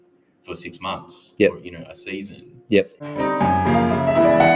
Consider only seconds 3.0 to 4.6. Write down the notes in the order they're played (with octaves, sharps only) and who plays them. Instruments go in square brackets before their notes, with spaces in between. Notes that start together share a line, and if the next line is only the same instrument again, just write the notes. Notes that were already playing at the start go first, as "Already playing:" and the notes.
Already playing: [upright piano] D3
G3 C4 D#4
[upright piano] F#2 [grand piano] G#5
[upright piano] C#3 F3 A#3
[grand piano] F5
[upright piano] C#3 [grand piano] E5
[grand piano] E5
[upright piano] E3 G#3 B3 E4
[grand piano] D5
[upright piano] E3 [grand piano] F#5